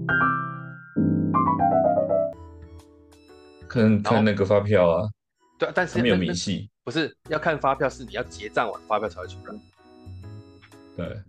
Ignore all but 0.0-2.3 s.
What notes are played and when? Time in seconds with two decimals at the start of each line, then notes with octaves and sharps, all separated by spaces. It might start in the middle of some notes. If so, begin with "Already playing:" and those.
Already playing: C3 E3 G3
0.09 F6 G6
0.21 D6 E6
0.96 G2 E3 A3 C4 D#4
1.34 C6 D6
1.46 B5 C#6
1.59 F5 G5
1.71 E5 F#5
1.84 D#5 F5
1.96 C#5 D#5
2.09 D5 E5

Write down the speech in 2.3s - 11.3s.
看看那个发票啊。对，但是没有明细。不是要看发票，是你要结账完发票才会出来。对。